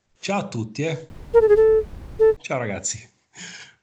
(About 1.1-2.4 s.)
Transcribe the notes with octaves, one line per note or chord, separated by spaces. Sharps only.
A#4
A4
G#4
A4
A4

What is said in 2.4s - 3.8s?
ciao ragazzi.